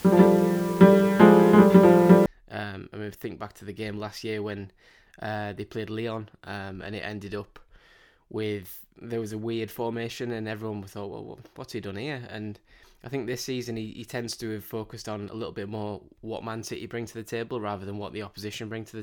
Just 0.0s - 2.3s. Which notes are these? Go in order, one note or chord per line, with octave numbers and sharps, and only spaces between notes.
G3
F3
G3
G3
F3 G#3
G#3
G3
G3
F3
G3